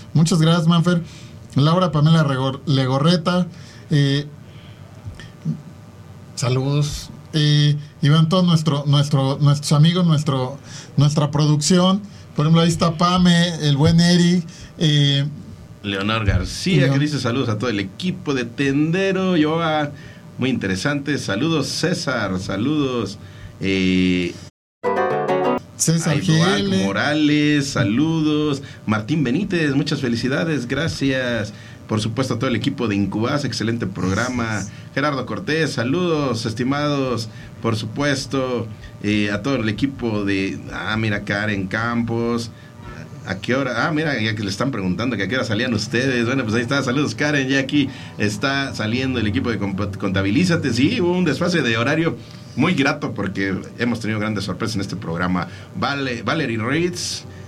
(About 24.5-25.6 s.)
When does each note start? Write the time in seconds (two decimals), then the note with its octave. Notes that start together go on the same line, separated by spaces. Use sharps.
24.83 G2 A#3 B4 E5
24.96 F#4 C5 D5 D#5
25.10 D3 G#3
25.28 D3 F#3 C#4 F#4
25.43 B3 C#4 D#4 F#4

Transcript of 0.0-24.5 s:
Muchas gracias, Manfer. Laura Pamela Legorreta, eh, saludos. Eh, y van todos nuestro, nuestro, nuestros amigos, nuestro, nuestra producción. Por ejemplo, ahí está Pame, el buen Eric. eh, Leonor García, Leon- que dice saludos a todo el equipo de Tendero, Yoa, muy interesante, saludos César, saludos Eh,